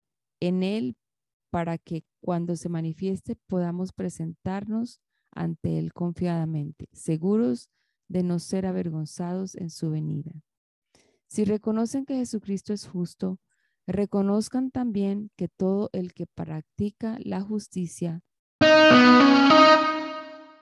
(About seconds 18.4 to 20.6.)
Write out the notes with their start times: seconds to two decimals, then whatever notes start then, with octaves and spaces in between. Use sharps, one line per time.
18.62 D#4
18.91 B3
19.20 C#4
19.50 D#4